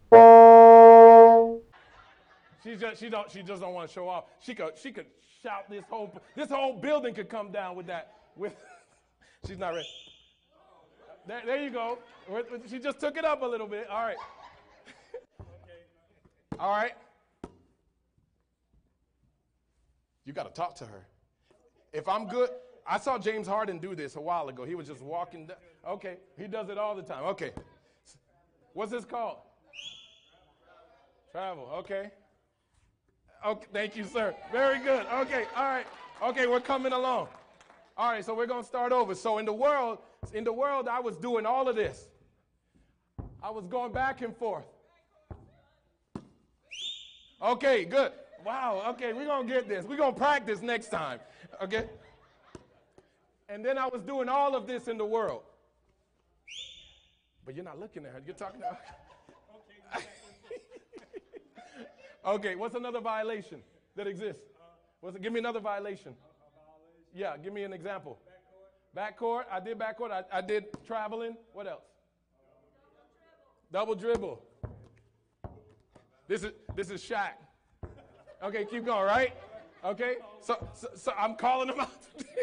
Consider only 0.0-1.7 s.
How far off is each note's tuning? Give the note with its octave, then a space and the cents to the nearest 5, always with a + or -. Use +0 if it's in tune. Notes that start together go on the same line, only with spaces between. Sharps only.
A#3 -30